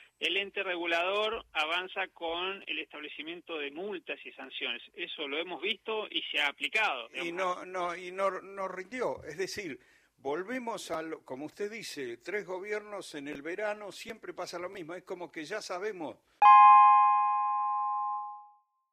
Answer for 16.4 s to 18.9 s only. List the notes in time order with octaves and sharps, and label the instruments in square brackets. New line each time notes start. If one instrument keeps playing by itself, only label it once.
[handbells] G#5 C6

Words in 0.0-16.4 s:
el ente regulador avanza con el establecimiento de multas y sanciones. Eso lo hemos visto y se ha aplicado. Y no, no, y no, no rindió. Es decir, volvemos a, lo, como usted dice, tres gobiernos en el verano, siempre pasa lo mismo. Es como que ya sabemos